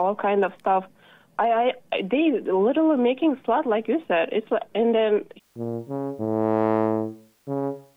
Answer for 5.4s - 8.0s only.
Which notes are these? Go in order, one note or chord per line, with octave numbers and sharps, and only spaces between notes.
A#2
C#3
A2
C#3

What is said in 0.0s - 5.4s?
all kind of stuff. I, I they literally making slut like you said. It's like, and then